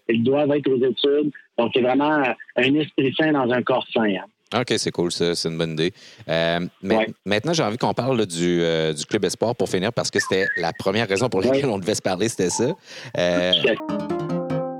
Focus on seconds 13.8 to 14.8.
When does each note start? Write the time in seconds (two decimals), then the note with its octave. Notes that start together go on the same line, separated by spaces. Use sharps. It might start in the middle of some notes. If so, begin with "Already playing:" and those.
Already playing: D#4
13.89 G#3 D4
13.99 G#3
14.09 G3 F4
14.19 D#3
14.29 F3 C4
14.50 D#3 C4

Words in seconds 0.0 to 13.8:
Ils doivent être aux études. Donc, c'est vraiment un esprit sain dans un corps sain. Hein. OK, c'est cool, c'est une bonne idée. Euh, mais Maintenant, j'ai envie qu'on parle du, euh, du, Club Espoir pour finir parce que c'était la première raison pour laquelle on devait se parler, c'était ça. Euh,